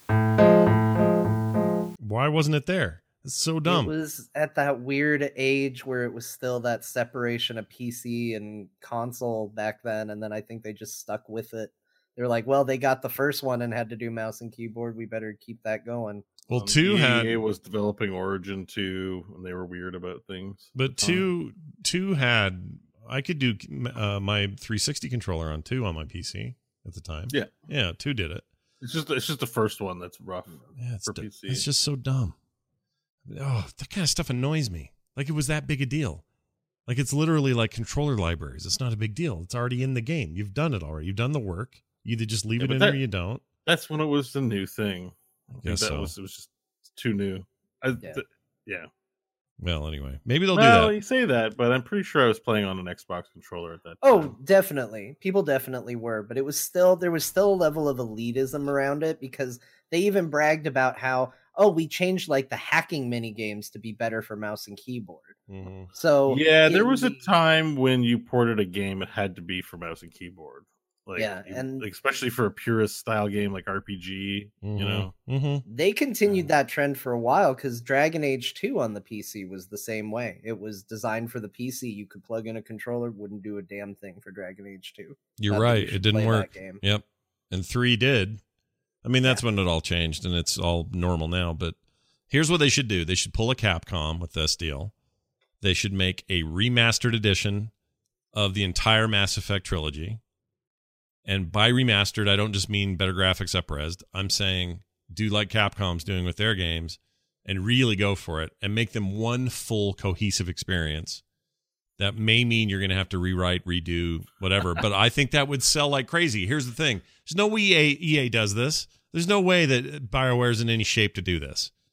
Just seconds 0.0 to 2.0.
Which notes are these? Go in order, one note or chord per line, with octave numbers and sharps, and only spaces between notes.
A2
F3 G#3
A2
F3 G#3
A2
F3 G#3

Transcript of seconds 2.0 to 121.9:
Why wasn't it there? It's so dumb. It was at that weird age where it was still that separation of PC and console back then, and then I think they just stuck with it. They're like, well, they got the first one and had to do mouse and keyboard. We better keep that going. well, Um, two had was developing Origin 2, and they were weird about things. But at the time. two two had I could do uh, my 360 controller on two on my PC at the time. Yeah. yeah, two did it. It's just it's just the first one that's rough Yeah, it's, for du- PC. it's just so dumb. Oh, that kind of stuff annoys me. Like it was that big a deal. Like it's literally like controller libraries. It's not a big deal. It's already in the game. You've done it already. You've done the work. You either just leave Yeah, it in that- or you don't. that's when it was the new thing. I Guess that so. was it was just too new. I, Yeah. th- yeah. Well, anyway, maybe they'll well, do that. you say that, but I'm pretty sure I was playing on an Xbox controller at that Oh, time. definitely. People definitely were, but it was still there was still a level of elitism around it because they even bragged about how oh, we changed like the hacking mini games to be better for mouse and keyboard. Mhm. So yeah, there in was a time when you ported a game, it had to be for mouse and keyboard. Like, Yeah, and- like, especially for a purist style game like RPG, Mhm. you know. Mhm. They continued that trend for a while because Dragon Age 2 on the PC was the same way. It was designed for the PC. You could plug in a controller, wouldn't do a damn thing for Dragon Age 2. You're Not that you right. It didn't work. game. Yep. And three did. I mean, that's when it all changed and it's all normal now. But here's what they should do they should pull a Capcom with this deal. They should make a remastered edition of the entire Mass Effect trilogy. And by remastered, I don't just mean better graphics upresed. I'm saying do like Capcom's doing with their games and really go for it and make them one full cohesive experience. That may mean you're going to have to rewrite, redo, whatever. but I think that would sell like crazy. Here's the thing: there's no way EA, EA does this. There's no way that Bioware's in any shape to do this.